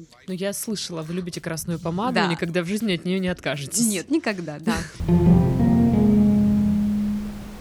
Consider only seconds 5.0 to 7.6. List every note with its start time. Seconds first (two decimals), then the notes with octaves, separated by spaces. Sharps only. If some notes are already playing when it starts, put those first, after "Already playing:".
Already playing: E1 E2
5.08 F3
5.26 G1 F2 C3 G3
5.59 A#3
5.93 G#3